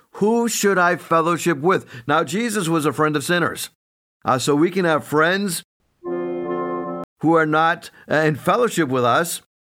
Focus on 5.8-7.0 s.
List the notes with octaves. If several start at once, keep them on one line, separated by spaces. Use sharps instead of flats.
D2 D3 F3 C4 F4
D2 D3 F3 C4 F4
D3 F3 C4 F4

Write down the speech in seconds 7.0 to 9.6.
who are not uh, in fellowship with us.